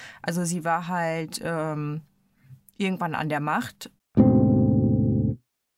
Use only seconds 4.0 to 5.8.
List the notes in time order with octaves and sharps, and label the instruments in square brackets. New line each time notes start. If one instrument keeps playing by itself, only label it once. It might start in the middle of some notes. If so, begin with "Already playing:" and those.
[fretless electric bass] D2 G#2 B2 C4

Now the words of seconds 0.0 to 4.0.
also sie war halt ähm, irgendwann an der Macht.